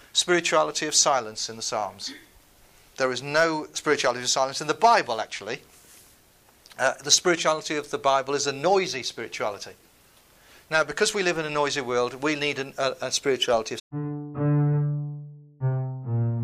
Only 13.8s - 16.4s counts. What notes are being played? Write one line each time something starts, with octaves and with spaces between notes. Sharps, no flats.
D3
D3
C3
A#2